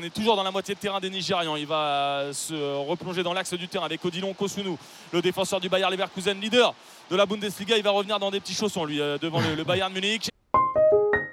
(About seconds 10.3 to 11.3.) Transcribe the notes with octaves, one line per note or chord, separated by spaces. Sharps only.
C6
D#5
G#4
A#6